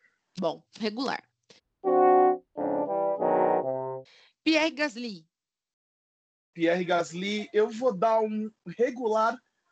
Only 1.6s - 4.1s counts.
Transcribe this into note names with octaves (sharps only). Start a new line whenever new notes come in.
F3 C4 D4 F#4
F2 G#2 C#3 D4
E3 G3
B2 D#3 F#3 B3 D4 G#4
C3